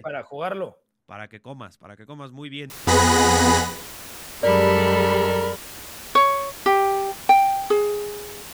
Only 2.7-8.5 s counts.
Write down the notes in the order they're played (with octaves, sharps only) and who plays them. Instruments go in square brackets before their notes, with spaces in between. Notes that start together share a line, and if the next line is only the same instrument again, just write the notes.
[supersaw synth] F2 B3 G#4 B5 F#6 A#6
[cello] F#2 A4 [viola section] G3 G#3 B5 [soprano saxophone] A#4 [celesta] D5
[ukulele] C#5
G4
G5
G#4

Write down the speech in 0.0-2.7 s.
para jugarlo. Para que comas, para que comas muy bien.